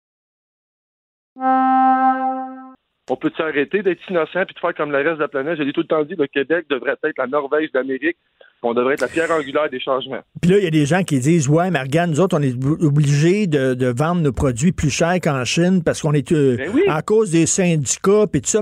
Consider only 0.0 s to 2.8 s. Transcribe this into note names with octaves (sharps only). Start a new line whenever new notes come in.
C4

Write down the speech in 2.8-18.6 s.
On peut s'arrêter d'être innocent puis de faire comme le reste de la planète? Je l'ai tout le temps dit, le Québec devrait être la Norvège d'Amérique. On devrait être la pierre angulaire des changements. Puis là, il y a des gens qui disent Ouais, mais regarde, nous autres, on est obligés de, de vendre nos produits plus chers qu'en Chine parce qu'on est euh, Ben oui. cause des syndicats puis tout ça.